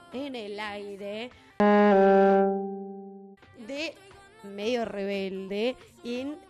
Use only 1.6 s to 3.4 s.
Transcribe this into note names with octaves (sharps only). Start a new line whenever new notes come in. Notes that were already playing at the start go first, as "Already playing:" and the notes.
Already playing: G#3
G3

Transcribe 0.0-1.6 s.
en el aire